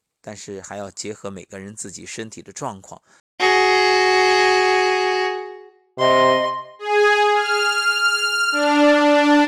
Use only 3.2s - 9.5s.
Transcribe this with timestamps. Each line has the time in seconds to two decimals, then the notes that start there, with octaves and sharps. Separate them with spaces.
3.40 F#4 G#4
5.99 C3 D#5 C6
6.79 G#4
7.34 F6
8.52 D4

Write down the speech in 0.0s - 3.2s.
但是还要结合每个人自己身体的状况，